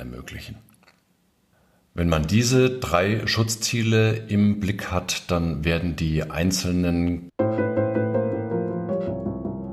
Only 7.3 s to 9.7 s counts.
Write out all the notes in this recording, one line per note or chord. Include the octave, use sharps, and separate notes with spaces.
A2 C5
A2 B4
A2 C5
A2 B4
A#3 C5
A2
F3 A#4
F3
G3 C#5
C2
C2
C2